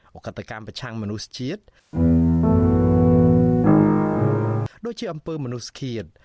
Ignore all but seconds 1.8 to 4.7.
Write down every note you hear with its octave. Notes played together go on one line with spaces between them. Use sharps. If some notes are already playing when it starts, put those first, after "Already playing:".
E2
A1 F#2 E3 A3 B3 F#4
G#1 G#2 G#3 F4 A#4
A2 C#3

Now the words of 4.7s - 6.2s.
ដូចជាអំពើមនុស្សឃាត